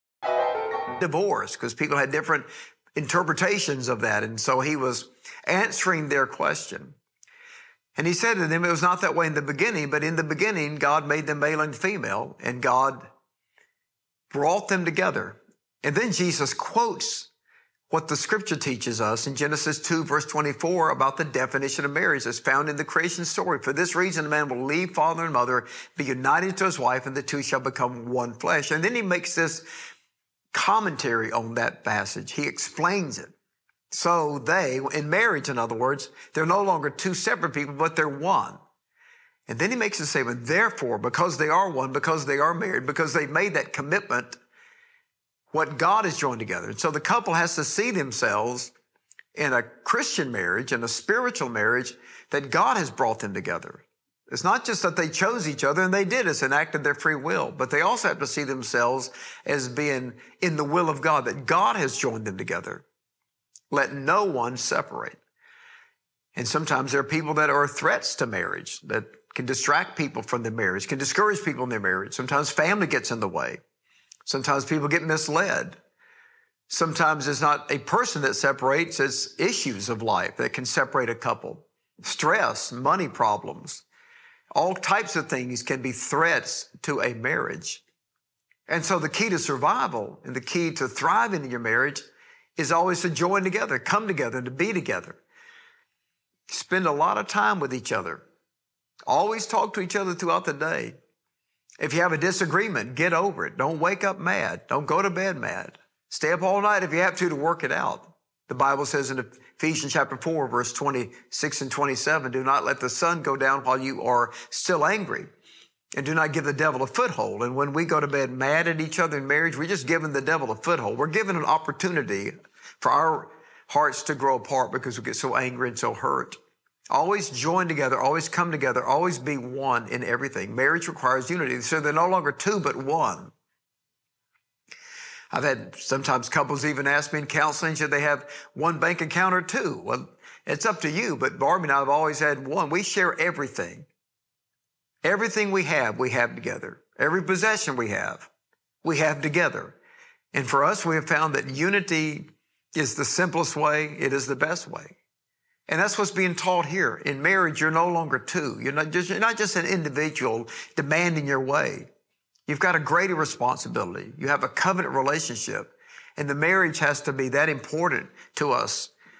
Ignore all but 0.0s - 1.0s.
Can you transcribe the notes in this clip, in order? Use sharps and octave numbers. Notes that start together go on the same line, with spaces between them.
F#4 B4 D#5 E5 F#5 G#5
C5 G5 A5
A4 A#4
G5 A5 C#6 A#6
B2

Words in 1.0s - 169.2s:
divorce because people had different interpretations of that. And so he was answering their question. And he said to them, it was not that way in the beginning, but in the beginning, God made them male and female and God brought them together. And then Jesus quotes what the scripture teaches us in Genesis 2 verse 24 about the definition of marriage that's found in the creation story. For this reason, a man will leave father and mother, be united to his wife, and the two shall become one flesh. And then he makes this commentary on that passage. He explains it. So they, in marriage, in other words, they're no longer two separate people, but they're one. And then he makes a statement, therefore, because they are one, because they are married, because they've made that commitment, what God has joined together. And so the couple has to see themselves in a Christian marriage, in a spiritual marriage, that God has brought them together. It's not just that they chose each other and they did. It's an act of their free will, but they also have to see themselves as being in the will of God, that God has joined them together. Let no one separate. And sometimes there are people that are threats to marriage that can distract people from their marriage, can discourage people in their marriage. Sometimes family gets in the way. Sometimes people get misled. Sometimes it's not a person that separates, it's issues of life that can separate a couple. Stress, money problems, all types of things can be threats to a marriage. And so the key to survival and the key to thriving in your marriage is always to join together, come together, and to be together. Spend a lot of time with each other. Always talk to each other throughout the day. If you have a disagreement, get over it. Don't wake up mad. Don't go to bed mad. Stay up all night if you have to to work it out. The Bible says in Ephesians chapter 4, verse 26 and 27, do not let the sun go down while you are still angry. And do not give the devil a foothold. And when we go to bed mad at each other in marriage, we're just giving the devil a foothold. We're giving an opportunity for our hearts to grow apart because we get so angry and so hurt. Always join together, always come together, always be one in everything. Marriage requires unity. So they're no longer two, but one. I've had sometimes couples even ask me in counseling, should they have one bank account or two? Well, it's up to you, but Barbie and I have always had one. We share everything. Everything we have, we have together. Every possession we have, we have together. And for us, we have found that unity is the simplest way. It is the best way. And that's what's being taught here. In marriage, you're no longer two. You're not just, you're not just an individual demanding your way. You've got a greater responsibility. You have a covenant relationship. And the marriage has to be that important to us,